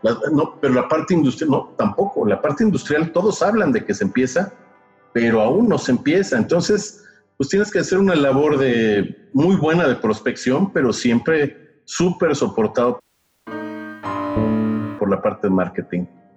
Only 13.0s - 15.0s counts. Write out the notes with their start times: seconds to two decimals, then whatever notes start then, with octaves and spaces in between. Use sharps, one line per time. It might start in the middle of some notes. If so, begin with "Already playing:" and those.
13.47 A2 D#4
14.03 A#1 G2 C6
14.36 A2